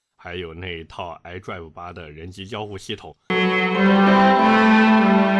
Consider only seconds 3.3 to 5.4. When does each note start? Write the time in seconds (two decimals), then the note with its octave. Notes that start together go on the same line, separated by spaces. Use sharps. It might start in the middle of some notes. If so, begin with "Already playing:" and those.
Already playing: F#3 A4 B4
3.75 G3 C5
3.86 B4
3.96 G4
4.06 C4 E4
4.39 A3 E4
5.01 G3